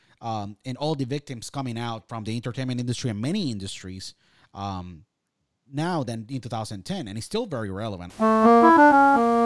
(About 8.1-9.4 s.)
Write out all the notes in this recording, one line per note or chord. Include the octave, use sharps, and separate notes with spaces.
A3
A#3
E4
D4
C#4
A#3